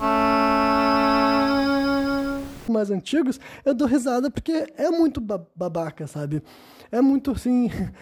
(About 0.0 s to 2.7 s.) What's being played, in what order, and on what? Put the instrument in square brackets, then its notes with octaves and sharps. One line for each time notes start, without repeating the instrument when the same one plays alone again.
[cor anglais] A3 [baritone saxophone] C#4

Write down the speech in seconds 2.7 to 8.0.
mais antigos, eu dou risada porque é muito babaca, sabe? É muito assim,